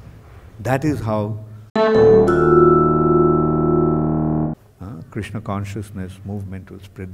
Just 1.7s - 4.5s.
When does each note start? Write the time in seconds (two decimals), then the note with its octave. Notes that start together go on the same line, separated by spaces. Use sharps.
1.76 A3 A4
1.95 D#1 A4
2.27 F4 F#4 E6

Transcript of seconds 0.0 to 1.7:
That is how